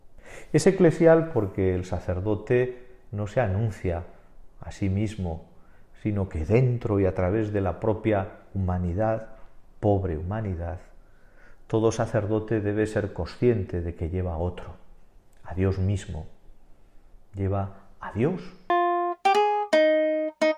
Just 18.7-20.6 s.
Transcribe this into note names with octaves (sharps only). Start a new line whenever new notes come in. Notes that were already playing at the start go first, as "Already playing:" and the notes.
Already playing: F4
G4
G#4
D#4
D#4